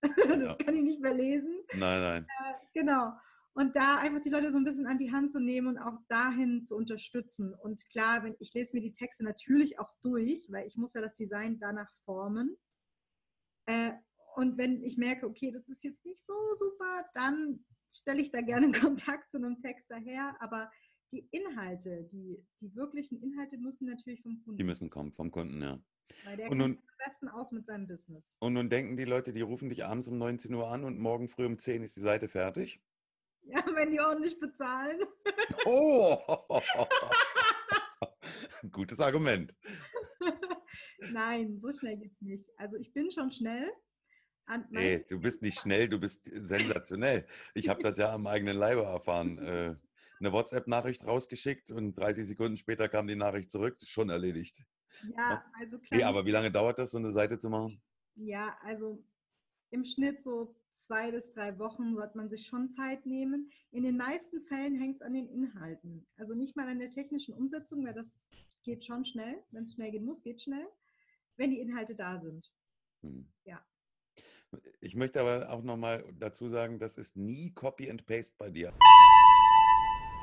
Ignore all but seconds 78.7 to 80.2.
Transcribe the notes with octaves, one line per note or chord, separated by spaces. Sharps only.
A5 B5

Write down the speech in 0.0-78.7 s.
das ja. kann ich nicht mehr lesen. Nein, nein. Äh, genau. Und da einfach die Leute so ein bisschen an die Hand zu nehmen und auch dahin zu unterstützen. Und klar, wenn, ich lese mir die Texte natürlich auch durch, weil ich muss ja das Design danach formen. Äh, und wenn ich merke, okay, das ist jetzt nicht so super, dann stelle ich da gerne Kontakt zu einem Text daher. Aber die Inhalte, die, die wirklichen Inhalte müssen natürlich vom Kunden. Die müssen kommen vom Kunden, ja. Weil der und nun, am besten aus mit seinem Business. Und nun denken die Leute, die rufen dich abends um 19 Uhr an und morgen früh um 10 ist die Seite fertig. Ja, wenn die ordentlich bezahlen. Oh! Gutes Argument. Nein, so schnell geht es nicht. Also ich bin schon schnell. Nee, du bist nicht schnell, du bist sensationell. Ich habe das ja am eigenen Leibe erfahren. Äh, eine WhatsApp-Nachricht rausgeschickt und 30 Sekunden später kam die Nachricht zurück, schon erledigt. Ja, also klar. Nee, aber wie lange dauert das, so eine Seite zu machen? Ja, also im Schnitt so zwei bis drei Wochen sollte man sich schon Zeit nehmen. In den meisten Fällen hängt es an den Inhalten. Also nicht mal an der technischen Umsetzung, weil das geht schon schnell. Wenn es schnell gehen muss, geht schnell. Wenn die Inhalte da sind. Hm. Ja. Ich möchte aber auch nochmal dazu sagen, das ist nie Copy and Paste bei dir.